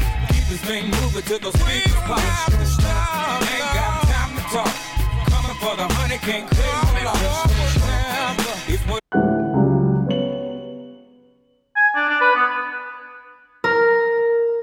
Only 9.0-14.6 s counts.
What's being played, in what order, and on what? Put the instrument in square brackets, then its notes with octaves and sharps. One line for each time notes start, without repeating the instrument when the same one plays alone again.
[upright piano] D2 A2 E3 G4 F#5 F#6
C#2 C#3 F#3 G3
B3 C#5 F#7
[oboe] G#5
D4
D4
B4
B3
[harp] A#4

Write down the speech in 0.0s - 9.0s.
Keep this thing moving till those speakers pop. Ain't got time to talk. Coming for the honey, can't